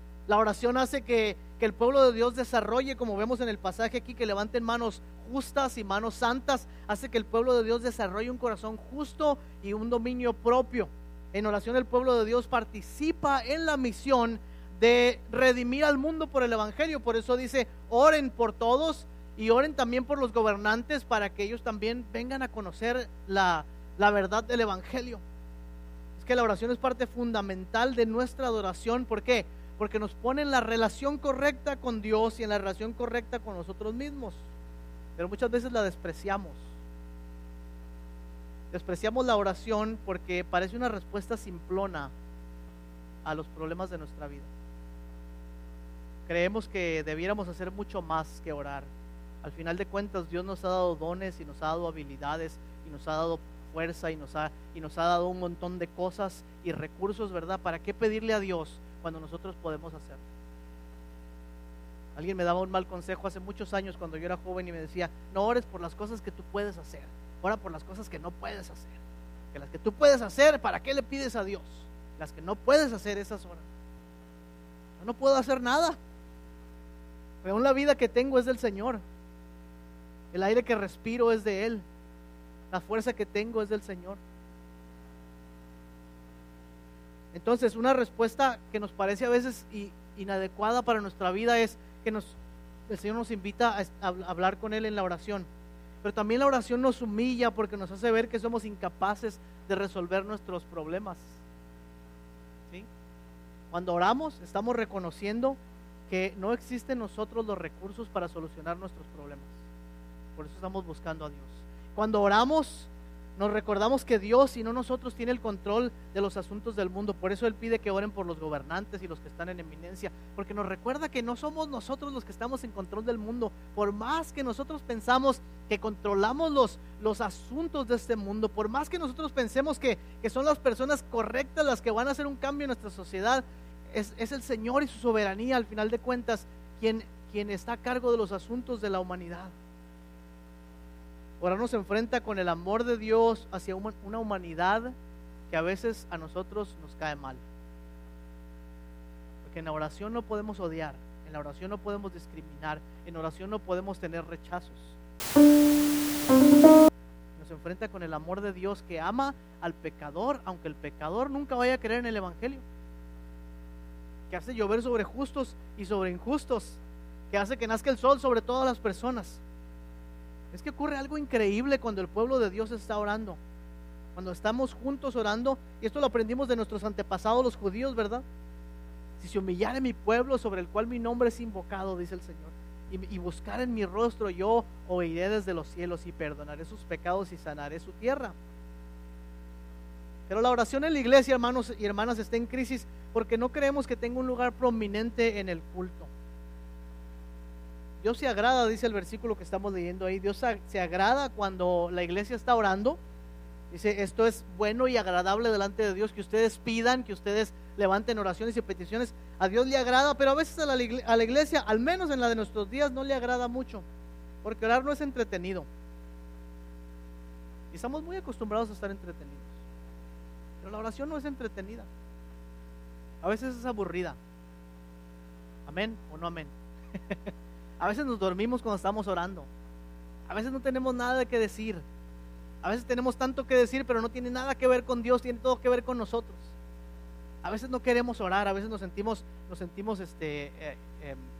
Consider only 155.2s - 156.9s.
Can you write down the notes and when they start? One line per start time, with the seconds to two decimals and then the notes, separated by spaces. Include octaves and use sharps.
155.36 D4
156.29 C4
156.40 D4
156.52 D4
156.64 D#4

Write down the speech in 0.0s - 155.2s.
La oración hace que, que el pueblo de Dios desarrolle, como vemos en el pasaje aquí, que levanten manos justas y manos santas, hace que el pueblo de Dios desarrolle un corazón justo y un dominio propio. En oración el pueblo de Dios participa en la misión de redimir al mundo por el Evangelio. Por eso dice, oren por todos y oren también por los gobernantes para que ellos también vengan a conocer la, la verdad del Evangelio. Es que la oración es parte fundamental de nuestra adoración. ¿Por qué? Porque nos pone en la relación correcta con Dios y en la relación correcta con nosotros mismos. Pero muchas veces la despreciamos. Despreciamos la oración porque parece una respuesta simplona a los problemas de nuestra vida. Creemos que debiéramos hacer mucho más que orar. Al final de cuentas, Dios nos ha dado dones y nos ha dado habilidades y nos ha dado fuerza y nos ha, y nos ha dado un montón de cosas y recursos, ¿verdad? ¿Para qué pedirle a Dios cuando nosotros podemos hacerlo? Alguien me daba un mal consejo hace muchos años cuando yo era joven y me decía, no ores por las cosas que tú puedes hacer, ora por las cosas que no puedes hacer. Que las que tú puedes hacer, ¿para qué le pides a Dios? Las que no puedes hacer esas horas. Yo no puedo hacer nada. Pero aún la vida que tengo es del Señor. El aire que respiro es de Él. La fuerza que tengo es del Señor. Entonces, una respuesta que nos parece a veces inadecuada para nuestra vida es que nos, el Señor nos invita a, hablar con Él en la oración. Pero también la oración nos humilla porque nos hace ver que somos incapaces de resolver nuestros problemas. ¿Sí? Cuando oramos, estamos reconociendo que no existen en nosotros los recursos para solucionar nuestros problemas. Por eso estamos buscando a Dios. Cuando oramos, nos recordamos que Dios y no nosotros tiene el control de los asuntos del mundo. Por eso Él pide que oren por los gobernantes y los que están en eminencia. Porque nos recuerda que no somos nosotros los que estamos en control del mundo. Por más que nosotros pensamos que controlamos los, los asuntos de este mundo, por más que nosotros pensemos que, que son las personas correctas las que van a hacer un cambio en nuestra sociedad, es, es el Señor y su soberanía, al final de cuentas, quien, quien está a cargo de los asuntos de la humanidad. Ahora nos enfrenta con el amor de Dios hacia una humanidad que a veces a nosotros nos cae mal. Porque en la oración no podemos odiar, en la oración no podemos discriminar, en oración no podemos tener rechazos.